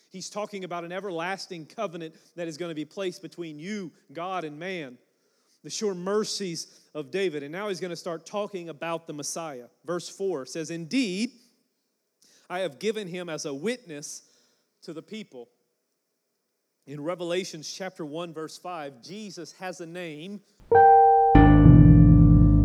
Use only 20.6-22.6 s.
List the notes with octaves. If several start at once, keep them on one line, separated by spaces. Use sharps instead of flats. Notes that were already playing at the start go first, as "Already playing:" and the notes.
A#4 G5
G#1 D#2 D4
D2 B2 E3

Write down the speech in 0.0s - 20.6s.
He's talking about an everlasting covenant that is going to be placed between you, God, and man the sure mercies of David. And now he's going to start talking about the Messiah. Verse 4 says, Indeed, I have given him as a witness to the people. In Revelations chapter 1, verse 5, Jesus has a name.